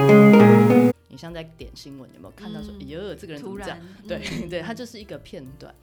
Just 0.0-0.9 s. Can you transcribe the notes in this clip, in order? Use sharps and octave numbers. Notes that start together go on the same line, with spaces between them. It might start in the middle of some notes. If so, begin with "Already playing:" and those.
Already playing: C#3 G#4
G#3
A#4
A#2 G#4
B3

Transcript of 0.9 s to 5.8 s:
你像在点新闻有没有看到说，嗯哎呦，这个人怎突么这样？然， 对对，它就是一个片段。